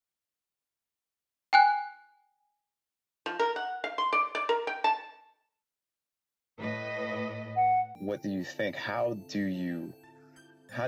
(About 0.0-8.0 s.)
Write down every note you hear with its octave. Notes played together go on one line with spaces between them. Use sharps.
G5 G#5 F#6
F3
A#4
F#5
F5
C6
D5
D5
A#4
G5
A5
A2 B4 D#5
F#5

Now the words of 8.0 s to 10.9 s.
what do you think, how do you how